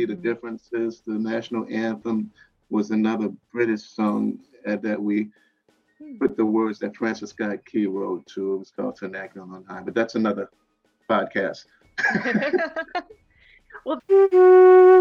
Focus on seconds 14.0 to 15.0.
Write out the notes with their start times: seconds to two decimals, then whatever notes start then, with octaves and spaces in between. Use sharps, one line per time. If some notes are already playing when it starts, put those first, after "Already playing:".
14.10 G4
14.32 F#4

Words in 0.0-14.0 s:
the Mhm. differences. The national anthem was another British song uh, that we Hmm. put the words that Francis Scott Key wrote to. It was called To Anacreon in Heaven, but that's another podcast. well,